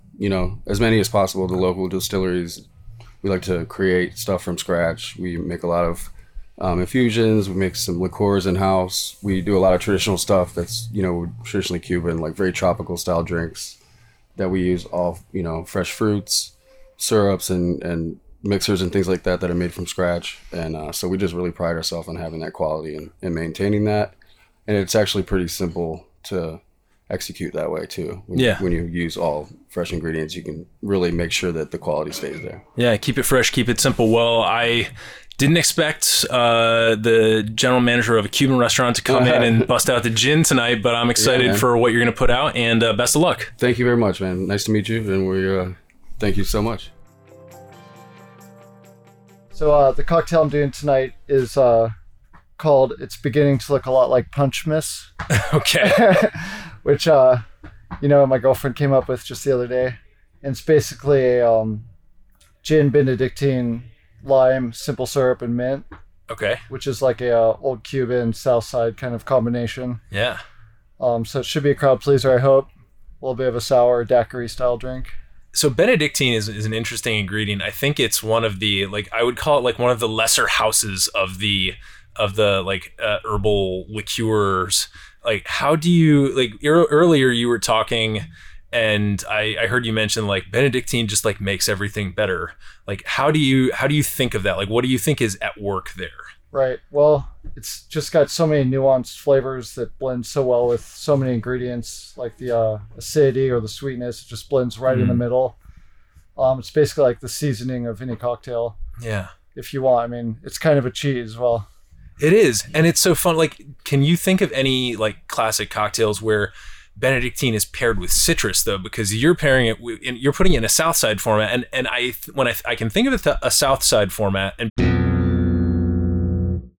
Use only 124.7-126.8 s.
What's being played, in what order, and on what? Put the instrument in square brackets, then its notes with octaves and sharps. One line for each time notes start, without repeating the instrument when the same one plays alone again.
[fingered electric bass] B1 F2 B2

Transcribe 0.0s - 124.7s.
you know as many as possible the local distilleries. We like to create stuff from scratch. We make a lot of um, infusions. We make some liqueurs in house. We do a lot of traditional stuff that's you know traditionally Cuban, like very tropical style drinks that we use all you know fresh fruits, syrups, and and mixers and things like that that are made from scratch. And uh, so we just really pride ourselves on having that quality and, and maintaining that. And it's actually pretty simple to execute that way too. When, Yeah. When you use all fresh ingredients, you can really make sure that the quality stays there. Yeah, keep it fresh, keep it simple. Well, I didn't expect uh, the general manager of a Cuban restaurant to come in and bust out the gin tonight, but I'm excited man. for what you're going to put out, and uh, best of luck. Thank you very much, man. Nice to meet you, and we uh, thank you so much. So uh, the cocktail I'm doing tonight is uh, called. It's beginning to look a lot like Punch Miss, Okay. which uh, you know my girlfriend came up with just the other day, and it's basically a um, gin Benedictine, lime, simple syrup, and mint, Okay. which is like a uh, old Cuban South Side kind of combination. Yeah. Um, so it should be a crowd pleaser, I hope. A little bit of a sour daiquiri style drink. So Benedictine is, is an interesting ingredient. I think it's one of the like I would call it like one of the lesser houses of the of the like uh, herbal liqueurs. Like how do you like ear- earlier you were talking and I, I heard you mention like Benedictine just like makes everything better. Like how do you how do you think of that? Like what do you think is at work there? Right. Well, it's just got so many nuanced flavors that blend so well with so many ingredients, like the uh, acidity or the sweetness. It just blends right in the middle. Um, it's basically like the seasoning of any cocktail, Yeah. if you want. I mean, it's kind of a cheat as well. It is, and it's so fun. Like, can you think of any like classic cocktails where Benedictine is paired with citrus though? Because you're pairing it, with, and you're putting it in a South Side format, and and I when I I can think of it th- a South Side format and